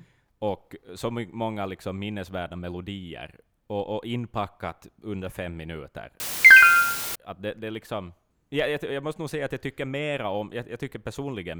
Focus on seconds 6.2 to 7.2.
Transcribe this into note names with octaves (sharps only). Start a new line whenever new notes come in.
C7
G6
D#7
F6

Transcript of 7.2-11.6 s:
Att det, det liksom... Ja, jag, jag måste nog säga att jag tycker mera om, jag, jag tycker personligen